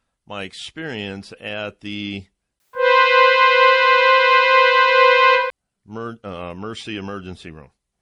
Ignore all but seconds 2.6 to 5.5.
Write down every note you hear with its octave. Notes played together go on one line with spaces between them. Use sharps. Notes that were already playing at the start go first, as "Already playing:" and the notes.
B4 C5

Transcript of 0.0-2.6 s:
my experience at the